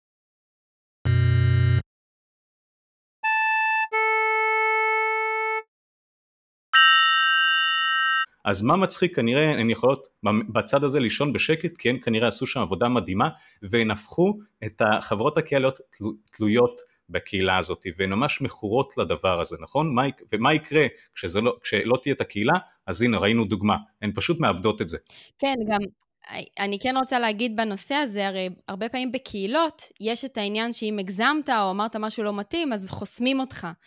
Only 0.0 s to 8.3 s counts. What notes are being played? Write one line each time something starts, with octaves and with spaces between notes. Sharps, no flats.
F#2 B2
A5
A4
E6 G6 A#6 F7 F#7